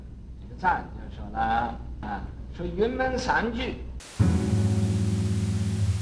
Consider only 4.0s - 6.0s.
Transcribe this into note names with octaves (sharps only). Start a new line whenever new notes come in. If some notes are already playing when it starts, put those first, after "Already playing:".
F2 G#2 E3 F#3